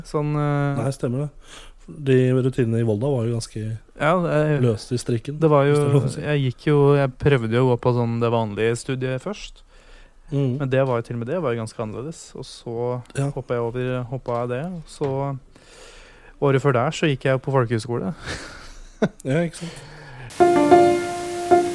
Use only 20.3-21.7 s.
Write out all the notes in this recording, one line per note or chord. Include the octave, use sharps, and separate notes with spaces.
F4
D4
F4
F4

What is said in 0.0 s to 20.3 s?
Sånn uh, Nei, stemmer det. De rutinene i Volda var jo ganske Ja, det, løst i strikken. det var jo. Jeg gikk jo Jeg prøvde jo å gå på sånn det vanlige studiet først. Mm. Men det var jo til og med det var jo ganske annerledes. Og så Ja. hoppa jeg over hoppa jeg det. Og så året før der så gikk jeg på folkehøyskole. Ja, ikke sant.